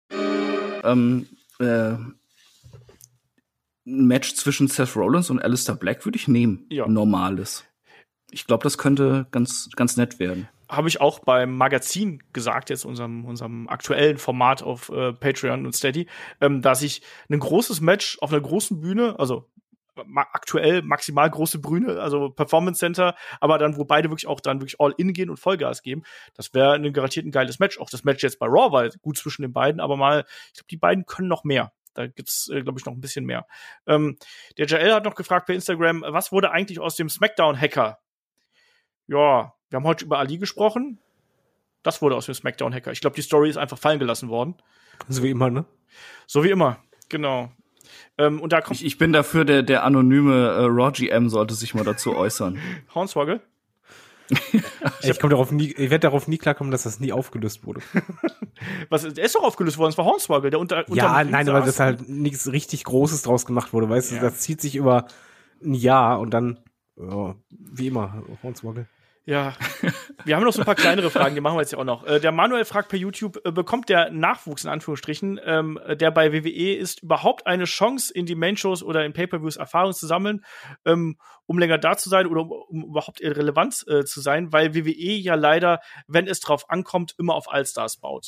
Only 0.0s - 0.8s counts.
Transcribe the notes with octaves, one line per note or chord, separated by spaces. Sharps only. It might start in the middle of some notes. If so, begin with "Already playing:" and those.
F3 G#3 D4 G4 D#5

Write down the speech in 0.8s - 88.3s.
Ähm, äh, ein Match zwischen Seth Rollins und Alistair Black würde ich nehmen. Ja. Normales. Ich glaube, das könnte ganz, ganz nett werden. habe ich auch beim Magazin gesagt, jetzt unserem, unserem aktuellen Format auf äh, Patreon und Steady, ähm, dass ich ein großes Match auf einer großen Bühne, also ma aktuell maximal große Bühne, also Performance Center, aber dann, wo beide wirklich auch dann wirklich all in gehen und Vollgas geben, das wäre ein garantiert ein geiles Match. Auch das Match jetzt bei Raw war gut zwischen den beiden, aber mal, ich glaube, die beiden können noch mehr. Da gibt's, äh, glaube ich, noch ein bisschen mehr. Ähm, der JL hat noch gefragt per Instagram, was wurde eigentlich aus dem SmackDown-Hacker? Ja, wir haben heute über Ali gesprochen. Das wurde aus dem SmackDown-Hacker. Ich glaube, die Story ist einfach fallen gelassen worden. So wie immer, ne? So wie immer. Genau. Ähm, und da kommt Ich, ich bin dafür, der, der anonyme äh, Raw GM sollte sich mal dazu äußern. Hornswoggle. Ich, komm darauf nie, ich werde darauf nie klarkommen, dass das nie aufgelöst wurde. Was, der ist doch aufgelöst worden, es war Hornswoggle, der unter, ja, unterm Ring nein, aber saß. das halt nichts richtig Großes draus gemacht wurde, weißt Ja. du, das zieht sich über ein Jahr und dann, ja, wie immer, Hornswoggle. Ja. Wir haben noch so ein paar kleinere Fragen, die machen wir jetzt ja auch noch. Äh, der Manuel fragt per YouTube, äh, bekommt der Nachwuchs in Anführungsstrichen, ähm, der bei WWE ist, überhaupt eine Chance, in die Main-Shows oder in Pay-Per-Views Erfahrung zu sammeln, ähm, um länger da zu sein oder um, überhaupt relevant äh, zu sein, weil WWE ja leider, wenn es drauf ankommt, immer auf Allstars baut.